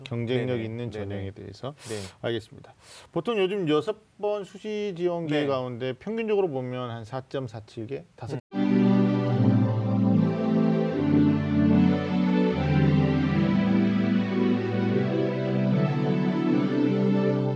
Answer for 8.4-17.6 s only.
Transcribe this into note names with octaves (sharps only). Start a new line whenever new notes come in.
B2 G3 B3 D4 G4
A2 G3 C4
E3 A3 C4 G4
F#2 D3 A3 D4
F#3 B3 D4 A4
E2 D3 G3 C4 G4
A2 G3 B3 E4
A2 G3 B3 F#4
C3 G3 B3 E4
D3 F#3 B3 E4 A4
C3 G3 D4 A4